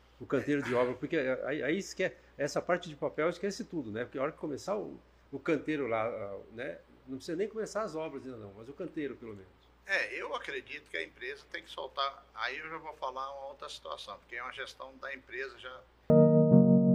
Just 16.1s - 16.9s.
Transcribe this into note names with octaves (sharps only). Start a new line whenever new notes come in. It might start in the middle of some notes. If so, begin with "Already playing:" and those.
Already playing: D#3 F#3 A#3 A#4 D#5
C#3 F#3 A#3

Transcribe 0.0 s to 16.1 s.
o canteiro de obra? Porque aí, aí esquece, essa parte de papel esquece tudo, né? Porque a hora que começar o, o canteiro lá, né? Não precisa nem começar as obras ainda não, mas o canteiro pelo menos. É, eu acredito que a empresa tem que soltar. Aí eu já vou falar uma outra situação, porque é uma gestão da empresa já